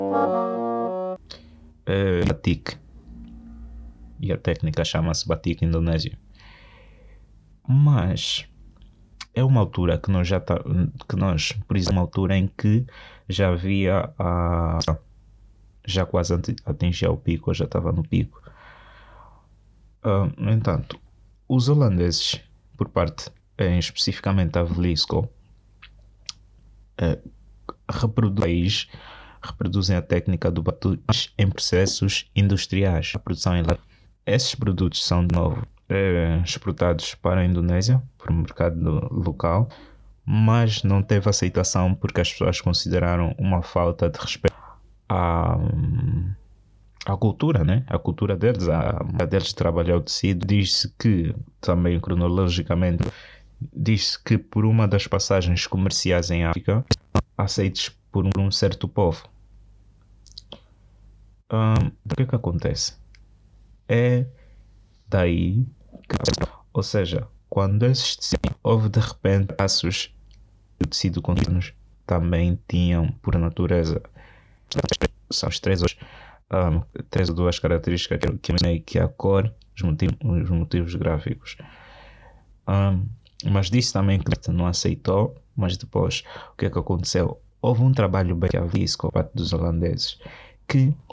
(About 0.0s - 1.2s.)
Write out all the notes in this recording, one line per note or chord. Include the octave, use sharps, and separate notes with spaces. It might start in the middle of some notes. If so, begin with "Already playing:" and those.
Already playing: G2
A#3 C#4
F#3
A#3
A#2
F#3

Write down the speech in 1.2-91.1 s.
é, batik. E a técnica chama-se batik indonésio. Mas é uma altura que nós já tá, que nós, por exemplo, uma altura em que já havia a já quase atingia o pico, já estava no pico. Uh, no entanto, os holandeses, por parte, em, especificamente a Velisco, uh, reproduz reproduzem a técnica do batu em processos industriais. A produção em Esses produtos são, de novo, é, exportados para a Indonésia, para o mercado local, mas não teve aceitação porque as pessoas consideraram uma falta de respeito à, à cultura, né? A cultura deles, a, a deles trabalhar o tecido. Diz-se que, também cronologicamente, diz-se que por uma das passagens comerciais em África, aceitos por um certo povo. Um, o que é que acontece? É daí ou seja, quando esses tecidos, houve de repente passos de tecido contínuos também tinham por natureza são os três, um, três ou duas características que eu mencionei que é a cor, os motivos, os motivos gráficos. Um, mas disse também que não aceitou. Mas depois, o que é que aconteceu? Houve um trabalho bem aviso por parte dos holandeses que